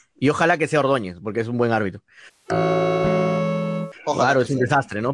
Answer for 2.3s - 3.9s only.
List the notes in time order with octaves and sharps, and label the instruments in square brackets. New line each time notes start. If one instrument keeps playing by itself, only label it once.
[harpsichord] A1 [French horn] F#4 [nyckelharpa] A4 C#5
[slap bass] E3 G#3